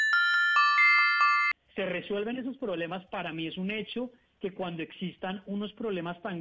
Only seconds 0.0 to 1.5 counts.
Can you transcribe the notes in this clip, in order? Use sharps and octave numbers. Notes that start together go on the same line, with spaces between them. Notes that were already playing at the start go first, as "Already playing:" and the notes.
Already playing: A6
F6
F6
D6
C7
D6
D6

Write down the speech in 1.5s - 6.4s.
se resuelven esos problemas, para mí es un hecho que cuando existan unos problemas tan